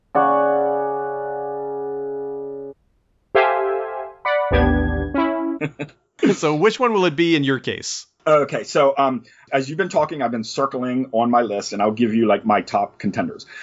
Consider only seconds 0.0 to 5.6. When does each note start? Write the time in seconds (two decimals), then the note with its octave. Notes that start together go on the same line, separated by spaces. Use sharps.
0.15 C#3 D5 F#5 C#6
3.35 G4 A4 C5 E5 F5 G#5
4.25 D5 F#5 B5
4.51 A1 D#2 B3 D4 G4 G#6
5.14 C#4 E4